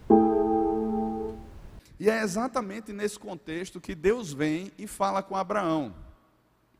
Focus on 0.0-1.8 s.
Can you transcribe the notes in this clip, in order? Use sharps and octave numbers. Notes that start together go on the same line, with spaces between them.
A3 E4 G#4 G5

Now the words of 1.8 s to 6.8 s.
E é exatamente nesse contexto que Deus vem e fala com Abraão.